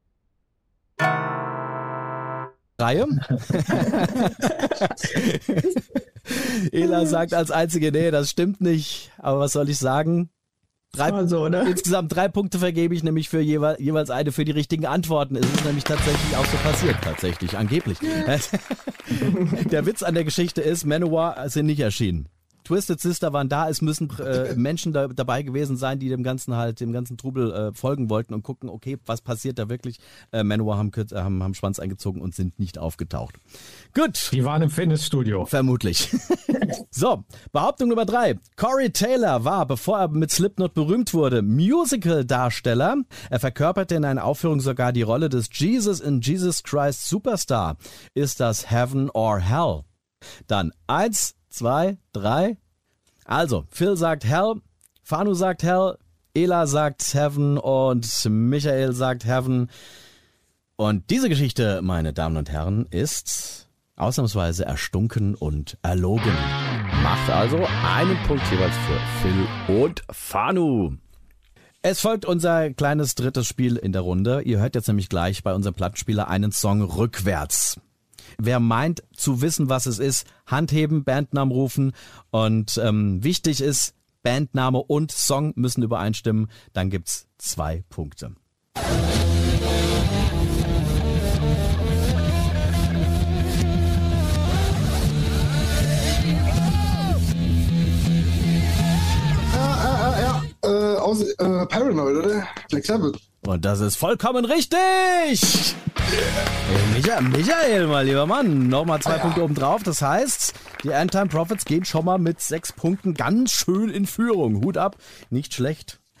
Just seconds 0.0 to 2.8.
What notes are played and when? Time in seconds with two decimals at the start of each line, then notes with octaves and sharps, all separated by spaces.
0.99 C3 D#3 A3 E4 F#5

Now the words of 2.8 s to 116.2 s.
Reihe. Ela sagt als einzige, nee, das stimmt nicht. Aber was soll ich sagen? Drei, War so, ne? Insgesamt drei Punkte vergebe ich nämlich für jeweils, jeweils eine für die richtigen Antworten. Es ist nämlich tatsächlich auch so passiert. Tatsächlich, angeblich. der Witz an der Geschichte ist, Manowar sind nicht erschienen. Twisted Sister waren da, es müssen äh, Menschen da, dabei gewesen sein, die dem ganzen halt, dem ganzen Trubel äh, folgen wollten und gucken, okay, was passiert da wirklich? Äh, Manowar haben, äh, haben, haben Schwanz eingezogen und sind nicht aufgetaucht. Gut. Die waren im Fitnessstudio. Vermutlich. so, Behauptung Nummer drei. Corey Taylor war, bevor er mit Slipknot berühmt wurde, Musical-Darsteller. Er verkörperte in einer Aufführung sogar die Rolle des Jesus in Jesus Christ Superstar. Ist das Heaven or Hell? Dann eins, zwei, drei. Also, Phil sagt Hell, Fanu sagt Hell, Ela sagt Heaven und Michael sagt Heaven. Und diese Geschichte, meine Damen und Herren, ist ausnahmsweise erstunken und erlogen. Macht also einen Punkt jeweils für Phil und Fanu. Es folgt unser kleines drittes Spiel in der Runde. Ihr hört jetzt nämlich gleich bei unserem Plattenspieler einen Song rückwärts. Wer meint zu wissen, was es ist, Hand heben, Bandnamen rufen und ähm, wichtig ist, Bandname und Song müssen übereinstimmen, dann gibt's zwei Punkte. Ja, ja. Äh, aus, äh, Paranoid, oder? Black Sabbath. Und das ist vollkommen richtig! Hey, Michael, Michael, mein lieber Mann, nochmal zwei Punkte oben drauf. Das heißt, die Endtime Profits gehen schon mal mit sechs Punkten ganz schön in Führung. Hut ab, nicht schlecht.